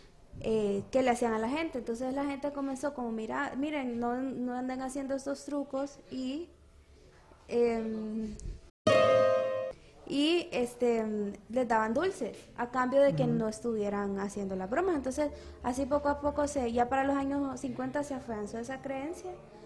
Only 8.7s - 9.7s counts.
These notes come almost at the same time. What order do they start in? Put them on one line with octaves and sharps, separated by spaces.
D#5 C#5 C5 E5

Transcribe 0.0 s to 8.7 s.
eh, que le hacían a la gente. Entonces la gente comenzó como, mira, miren, no, no anden haciendo estos trucos y, em,